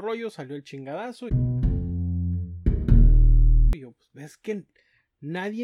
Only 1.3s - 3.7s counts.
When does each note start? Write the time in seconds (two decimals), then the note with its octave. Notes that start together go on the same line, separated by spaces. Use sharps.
1.31 B2
1.63 F2
2.66 D#2
2.88 D#1